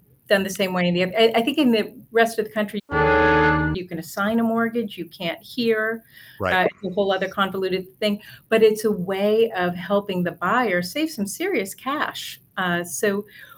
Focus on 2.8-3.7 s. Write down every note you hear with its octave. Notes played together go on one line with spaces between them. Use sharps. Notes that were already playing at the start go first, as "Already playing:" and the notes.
D#2 D4 G#4 A4 C#5